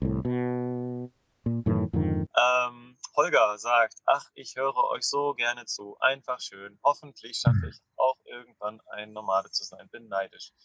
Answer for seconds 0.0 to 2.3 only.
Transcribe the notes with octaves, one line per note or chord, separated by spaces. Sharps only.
C2 A2
B2
A#2
F#2 A2 D#3 E3
F2 G#2 D3 D#3